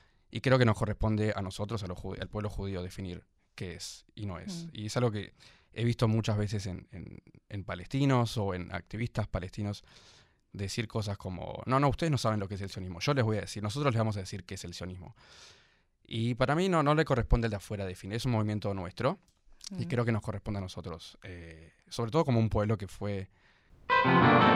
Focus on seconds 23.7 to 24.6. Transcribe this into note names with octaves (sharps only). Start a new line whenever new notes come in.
B4 C5
C3 F3 B3
G2 B2 D3 G3 A#3 D4
A#3 C4 D#4 F#4 A4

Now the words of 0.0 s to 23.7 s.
Y creo que nos corresponde a nosotros, a los al pueblo judío, definir qué es y no es. Mm. Y es algo que he visto muchas veces en, en- en palestinos o en activistas palestinos decir cosas como, no, no, ustedes no saben lo que es el sionismo. Yo les voy a decir, nosotros les vamos a decir qué es el sionismo. Y para mí no, no le corresponde al de afuera definir, es un movimiento nuestro. Y Mm. creo que nos corresponde a nosotros, eh, sobre todo como un pueblo que fue